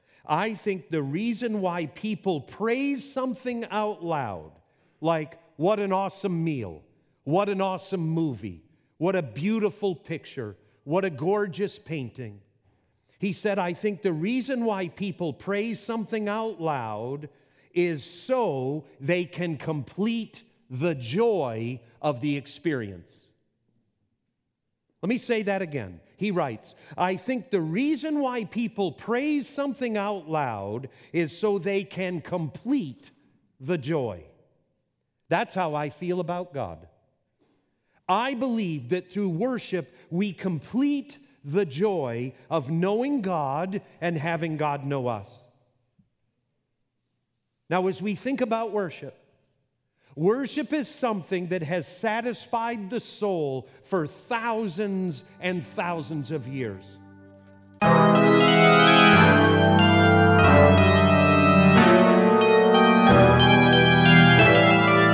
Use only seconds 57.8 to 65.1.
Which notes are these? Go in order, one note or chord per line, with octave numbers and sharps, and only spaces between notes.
C3 E3 G#3 D#5
E5
F5
F#5
G5
G#5
G5
G2 E3 A3
F5
D#5
F#2 D3 G3 E5
D#5
A#2 F#3 A3
D#5
G5
E2 B2 G3 G#5
G5
G5
F5
A2 E3 G3 E5
F5
E5
D5